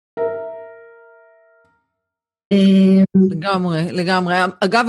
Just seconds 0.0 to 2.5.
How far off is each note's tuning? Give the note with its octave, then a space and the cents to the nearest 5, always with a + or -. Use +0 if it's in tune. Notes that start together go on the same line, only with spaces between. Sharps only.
A#4 -10 E5 -5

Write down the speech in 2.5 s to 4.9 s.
לגמרי, לגמרי. אגב,